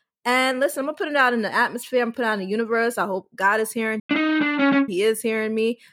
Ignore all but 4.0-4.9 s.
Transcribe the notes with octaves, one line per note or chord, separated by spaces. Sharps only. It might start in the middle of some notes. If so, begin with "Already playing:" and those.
D4
D#4
D4
C#4
C#4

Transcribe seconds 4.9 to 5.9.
He is hearing me.